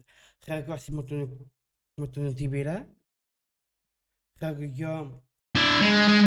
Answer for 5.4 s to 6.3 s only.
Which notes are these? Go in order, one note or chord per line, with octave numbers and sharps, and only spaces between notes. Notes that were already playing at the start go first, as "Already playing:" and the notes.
D4 E4
G#3
G#3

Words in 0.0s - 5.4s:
algo así motor- motonatividad. Algo yo